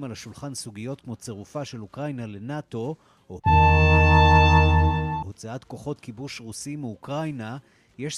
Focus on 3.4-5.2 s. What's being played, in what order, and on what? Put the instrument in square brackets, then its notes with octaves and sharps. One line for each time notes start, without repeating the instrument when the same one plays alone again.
[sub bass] E2 [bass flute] D#3 [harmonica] A5